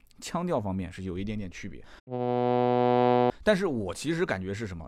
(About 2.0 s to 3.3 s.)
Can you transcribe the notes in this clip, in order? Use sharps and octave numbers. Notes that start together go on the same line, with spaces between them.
B2